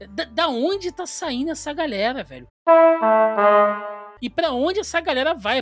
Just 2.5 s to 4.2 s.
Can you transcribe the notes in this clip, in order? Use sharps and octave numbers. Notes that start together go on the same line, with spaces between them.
E4
A3
G#3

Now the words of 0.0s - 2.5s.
Da, da onde tá saindo essa galera, velho?